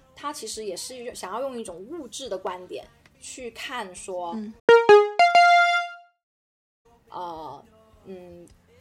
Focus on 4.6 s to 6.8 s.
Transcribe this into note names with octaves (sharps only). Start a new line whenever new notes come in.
A#4
G#4
F5
F5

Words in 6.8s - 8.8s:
呃，嗯，